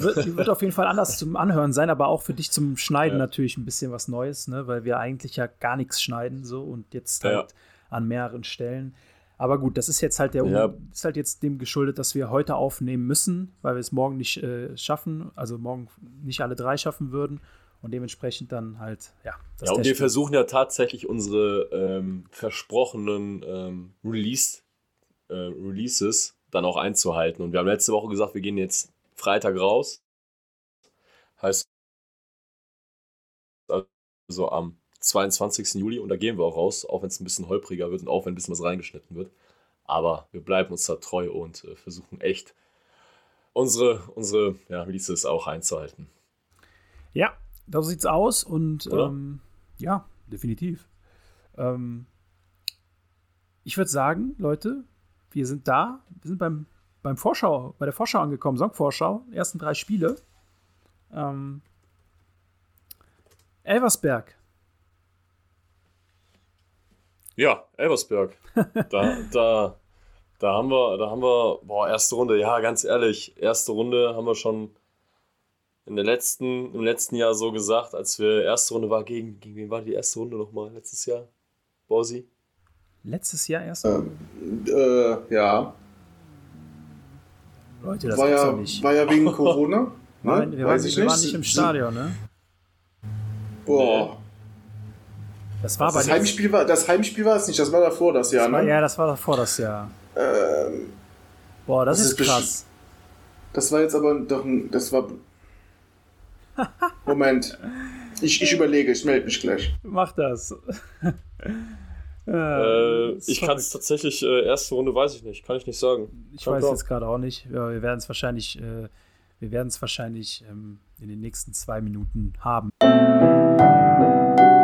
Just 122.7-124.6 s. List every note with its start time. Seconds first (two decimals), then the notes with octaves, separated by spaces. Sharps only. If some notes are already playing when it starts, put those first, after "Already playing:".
122.81 B2 A3 C4 E5
123.20 C3 E3 B3 E4
123.59 A1 G2 D3 F#5
123.98 C3 G3 B3 E4 B4
124.38 C3 G3 D4 F#4 F#5